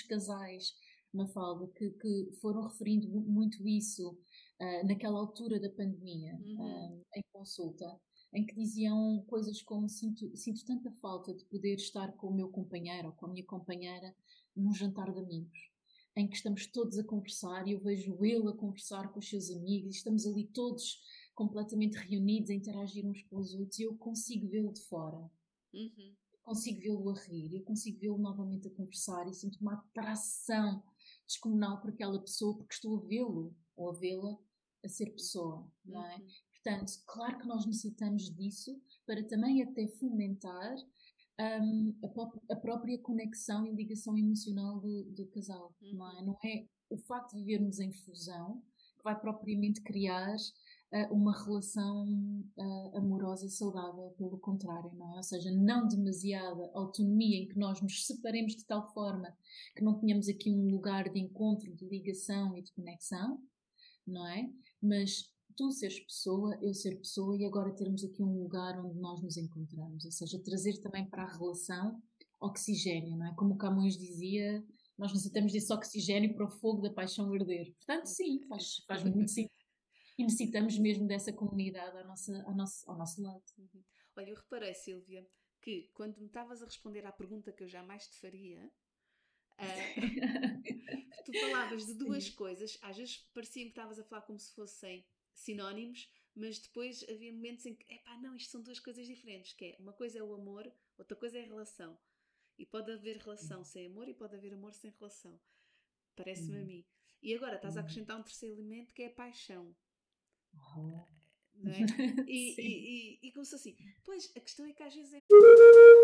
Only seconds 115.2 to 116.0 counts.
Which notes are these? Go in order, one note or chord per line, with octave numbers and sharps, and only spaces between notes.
G#4
A#4
A#4
A#4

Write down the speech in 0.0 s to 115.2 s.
casais, Mafalda, que, que foram referindo muito isso uh, naquela altura da pandemia, uhum. em consulta, em que diziam coisas como sinto, sinto tanta falta de poder estar com o meu companheiro ou com a minha companheira num jantar de amigos, em que estamos todos a conversar e eu vejo ele a conversar com os seus amigos e estamos ali todos completamente reunidos a interagir uns com os outros e eu consigo vê-lo de fora. Uhum. Consigo vê-lo a rir, eu consigo vê-lo novamente a conversar e sinto uma atração descomunal por aquela pessoa porque estou a vê-lo ou a vê-la a ser pessoa, não é? Uhum. Portanto, claro que nós necessitamos disso para também até fomentar um, a, a, própria conexão e ligação emocional do, do casal, uhum. não é? Não é o facto de vivermos em fusão que vai propriamente criar uh, uma relação uh, amorosa saudável, pelo contrário, não é? Ou seja, não demasiada autonomia em que nós nos separemos de tal forma que não tenhamos aqui um lugar de encontro, de ligação e de conexão, não é? Mas tu seres pessoa, eu ser pessoa e agora termos aqui um lugar onde nós nos encontramos, ou seja, trazer também para a relação oxigênio, não é? Como o Camões dizia, nós necessitamos desse oxigênio para o fogo da paixão arder. Portanto, sim, faz, faz muito sentido. E necessitamos mesmo dessa comunidade ao nosso, ao nosso, ao nosso lado. Uhum. Olha, eu reparei, Silvia, que quando me estavas a responder à pergunta que eu jamais te faria, Uh, tu falavas de duas coisas, às vezes parecia que estavas a falar como se fossem sinónimos, mas depois havia momentos em que, epá, não, isto são duas coisas diferentes, que é, uma coisa é o amor, outra coisa é a relação. E pode haver relação uhum. sem amor e pode haver amor sem relação. Parece-me uhum. a mim. E agora estás a uhum. acrescentar um terceiro elemento que é a paixão. Uhum. Não é? E, e, e, e como se assim, pois a questão é que às vezes é